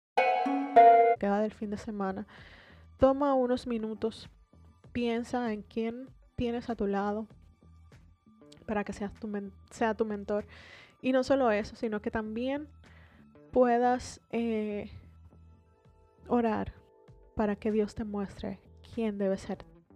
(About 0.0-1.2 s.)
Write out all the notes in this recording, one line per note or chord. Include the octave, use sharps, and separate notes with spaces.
C5 E5 F#5 G#5
C#4
A#4 B4 F5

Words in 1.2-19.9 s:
queda del fin de semana, toma unos minutos, piensa en quién tienes a tu lado para que seas tu sea tu mentor. Y no solo eso, sino que también puedas eh, orar para que Dios te muestre quién debe ser